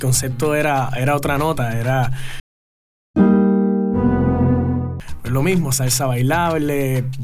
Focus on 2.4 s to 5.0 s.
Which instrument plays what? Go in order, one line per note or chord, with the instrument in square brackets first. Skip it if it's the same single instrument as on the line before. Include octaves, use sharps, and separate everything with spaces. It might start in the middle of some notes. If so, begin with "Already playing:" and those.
[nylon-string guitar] G3 A#3 D#4
[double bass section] F1 B3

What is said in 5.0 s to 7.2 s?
lo mismo, salsa bailable,